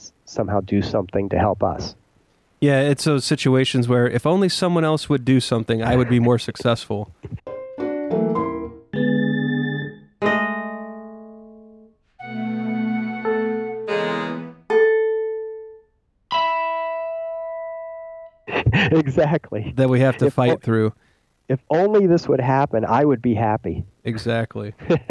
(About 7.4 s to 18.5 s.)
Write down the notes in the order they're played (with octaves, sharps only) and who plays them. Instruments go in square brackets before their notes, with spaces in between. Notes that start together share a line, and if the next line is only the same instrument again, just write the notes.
[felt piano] C5
D4 F#4
E3 F#3 A3 A#3
D#1 A#3 E4 A#4 C6
[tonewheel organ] D3 G#4 A6 [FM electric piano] G#3 B3
[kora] G#3 A3 D#5
[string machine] B2 A3 [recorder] F#5
[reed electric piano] A4
[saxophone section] A#2 C#3 G#3 [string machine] E3 B3
[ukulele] A4
[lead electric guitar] E5 B5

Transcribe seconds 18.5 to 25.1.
exactly. That we have to if fight o- through. If only this would happen, I would be happy. Exactly.